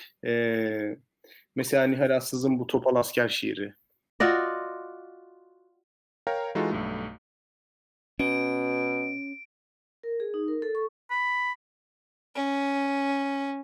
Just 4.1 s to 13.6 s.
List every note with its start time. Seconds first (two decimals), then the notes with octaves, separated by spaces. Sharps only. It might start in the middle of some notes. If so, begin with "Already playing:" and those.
4.20 F4 F#4 D5 D#5
6.27 A#4 C#5 F5 G5 A#5
6.55 E3 G#3 D#4 F4 F#4 A4
6.71 B1 G2 A3
8.19 B2 C#4 D7
10.03 A#4
10.20 G#4
10.34 D#4
10.48 A#4
10.62 A4
10.75 C#6
11.11 B5
12.36 C#4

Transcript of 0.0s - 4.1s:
E, mesela Nihal Assız'ın bu Topal Asker şiiri